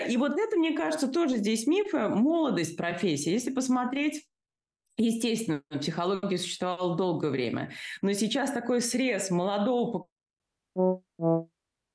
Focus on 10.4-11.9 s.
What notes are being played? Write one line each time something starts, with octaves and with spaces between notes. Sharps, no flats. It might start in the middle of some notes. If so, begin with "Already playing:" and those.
F#3
E3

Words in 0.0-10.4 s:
И вот это, мне кажется, тоже здесь мифы, молодость профессии. Если посмотреть Естественно, психология существовала долгое время, но сейчас такой срез молодого